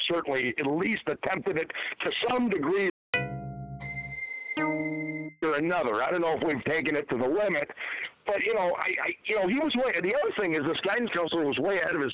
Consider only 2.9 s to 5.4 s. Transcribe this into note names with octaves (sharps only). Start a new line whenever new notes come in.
C2 C#3 B4 F5
C7
D#3 D4 D#4